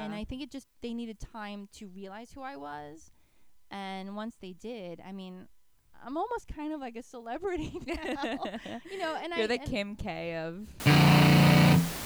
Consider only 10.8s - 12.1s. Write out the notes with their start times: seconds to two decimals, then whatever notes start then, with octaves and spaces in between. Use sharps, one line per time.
10.86 F2 D3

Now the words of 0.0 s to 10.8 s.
And I think it just they needed time to realize who I was, and once they did, I mean, I'm almost kind of like a celebrity now. you know, and You're I the and- Kim K of.